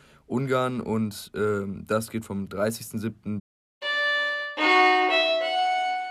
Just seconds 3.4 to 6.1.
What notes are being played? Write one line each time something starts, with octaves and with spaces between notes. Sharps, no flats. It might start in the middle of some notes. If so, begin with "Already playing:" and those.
D5
D#4 F#4
E5
F#5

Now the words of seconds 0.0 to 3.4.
Ungarn und äh, das geht vom 30.07.